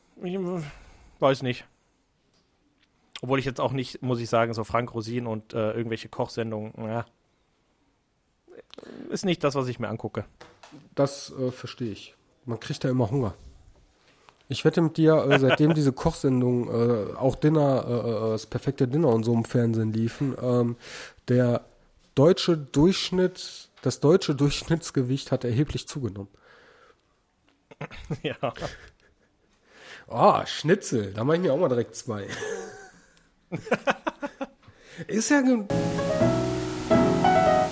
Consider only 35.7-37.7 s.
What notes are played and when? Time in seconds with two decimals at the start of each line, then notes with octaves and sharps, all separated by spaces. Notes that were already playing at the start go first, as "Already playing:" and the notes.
Already playing: A#1 G#2 E3 G#3 C#4 C#5
35.98 C#5
36.09 D#5
36.20 B1 B2 F#3 E4 E5
36.90 E1 E2 C#3 F#3 E4 E5
37.24 F#5
37.35 E5
37.46 D#5